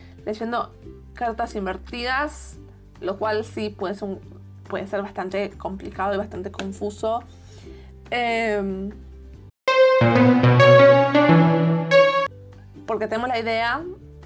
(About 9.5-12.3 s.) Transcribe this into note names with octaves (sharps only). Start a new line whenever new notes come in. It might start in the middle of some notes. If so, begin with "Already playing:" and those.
C5
A#2
B3
B2
C#5
C#4
D4
E3
C#5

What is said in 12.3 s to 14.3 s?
porque tenemos la idea